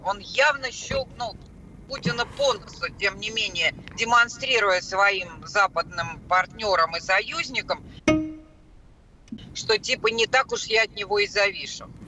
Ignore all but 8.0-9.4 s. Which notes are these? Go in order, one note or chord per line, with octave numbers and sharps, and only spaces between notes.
D#4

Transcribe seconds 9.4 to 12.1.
что типа не так уж я от него и завишу.